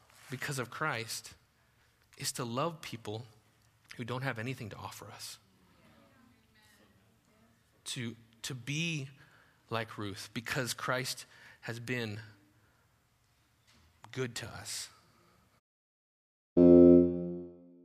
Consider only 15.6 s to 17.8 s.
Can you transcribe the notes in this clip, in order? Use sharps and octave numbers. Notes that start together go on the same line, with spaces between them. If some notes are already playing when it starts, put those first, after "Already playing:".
F2